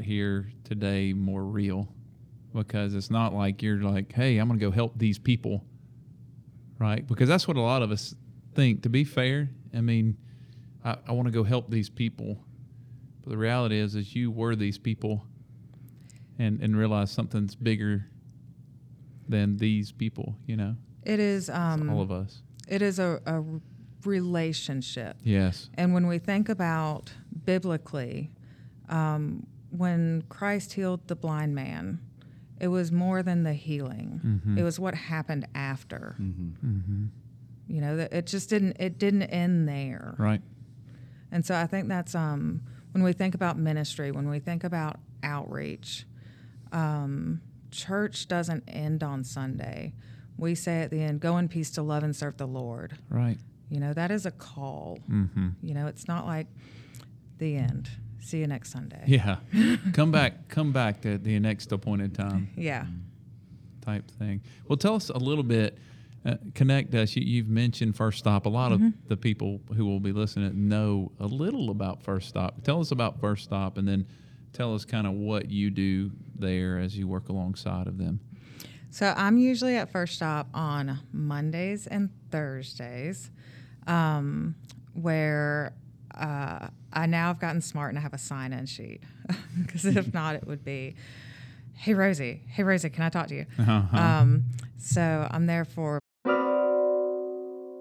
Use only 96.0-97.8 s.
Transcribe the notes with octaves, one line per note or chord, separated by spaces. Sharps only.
C4 F#4 B4 D5 D#6 F6